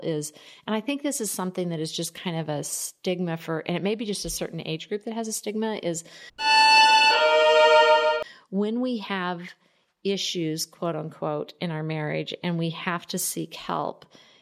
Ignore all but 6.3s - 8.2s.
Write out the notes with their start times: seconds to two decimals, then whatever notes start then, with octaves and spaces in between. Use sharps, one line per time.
6.42 A5 F#6
7.14 A#4 D#5